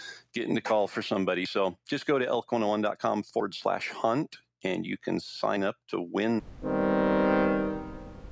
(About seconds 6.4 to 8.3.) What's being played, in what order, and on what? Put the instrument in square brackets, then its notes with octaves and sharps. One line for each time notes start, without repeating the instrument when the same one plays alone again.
[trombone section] D#3 G3 B3 C4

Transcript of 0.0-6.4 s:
getting to call for somebody. So just go to elk101.com forward slash hunt and you can sign up to win